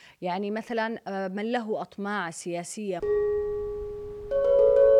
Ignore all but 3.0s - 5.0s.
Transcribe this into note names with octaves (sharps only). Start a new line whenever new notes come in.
G#4
C#5
B4
A4
C#5